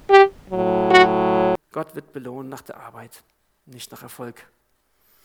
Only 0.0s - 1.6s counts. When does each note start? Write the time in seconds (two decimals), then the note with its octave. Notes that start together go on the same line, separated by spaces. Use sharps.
0.09 G4
0.50 A2 F#3
0.89 F#4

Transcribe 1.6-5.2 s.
Gott wird belohnen nach der Arbeit, nicht nach Erfolg.